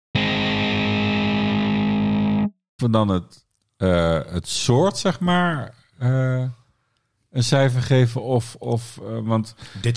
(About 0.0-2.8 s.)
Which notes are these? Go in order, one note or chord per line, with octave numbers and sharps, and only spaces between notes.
G#3 C4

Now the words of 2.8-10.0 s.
we dan het, het soort, zeg maar, een cijfer geven. Of, of eh, want Dit